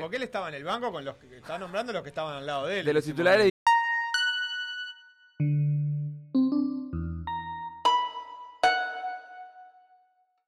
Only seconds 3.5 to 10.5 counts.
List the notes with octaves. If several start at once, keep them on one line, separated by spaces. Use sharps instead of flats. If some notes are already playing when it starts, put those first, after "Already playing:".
A#5
F#6
D3
C4
D4
E2
A#5
B5
F#5